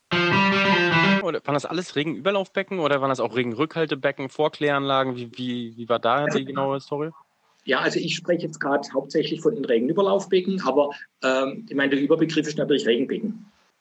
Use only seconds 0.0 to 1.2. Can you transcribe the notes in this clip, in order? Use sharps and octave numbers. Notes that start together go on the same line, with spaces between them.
F3
G3
G3
G3
F3
E3
G3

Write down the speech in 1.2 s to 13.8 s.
Oder waren das alles Regenüberlaufbecken oder waren das auch Regenrückhaltebecken, Vorkläranlagen? Wie, wie, wie war da die genaue Story? Ja, also ich spreche jetzt gerade hauptsächlich von den Regenüberlaufbecken, aber ähm, ich meine, der Überbegriff ist natürlich Regenbecken.